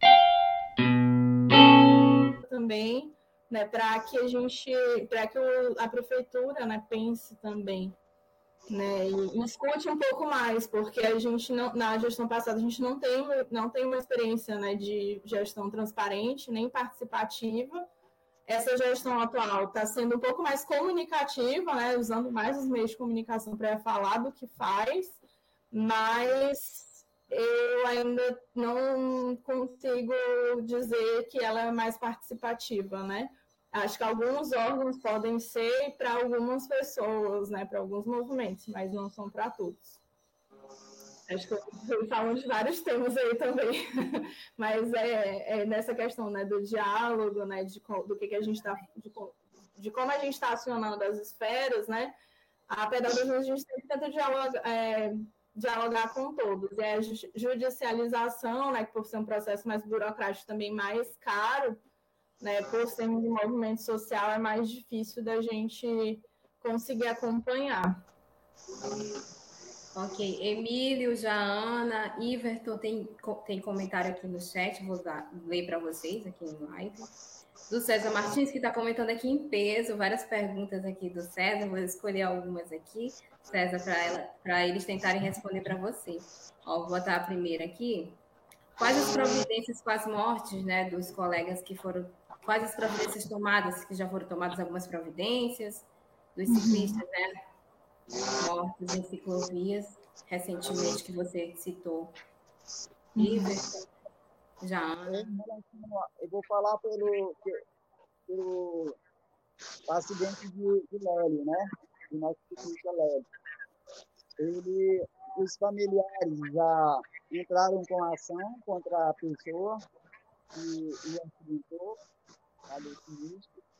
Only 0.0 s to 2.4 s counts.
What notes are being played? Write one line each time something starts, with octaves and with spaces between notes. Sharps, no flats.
F5 G5
B2
B2 C#4 A4